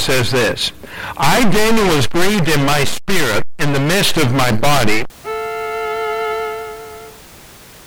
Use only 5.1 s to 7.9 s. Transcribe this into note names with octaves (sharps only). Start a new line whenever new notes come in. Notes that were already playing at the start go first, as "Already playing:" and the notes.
A4 F5